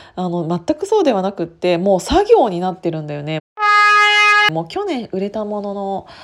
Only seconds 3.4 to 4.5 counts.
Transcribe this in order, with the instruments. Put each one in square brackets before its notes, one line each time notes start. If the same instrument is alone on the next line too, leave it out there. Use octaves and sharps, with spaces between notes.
[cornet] G#4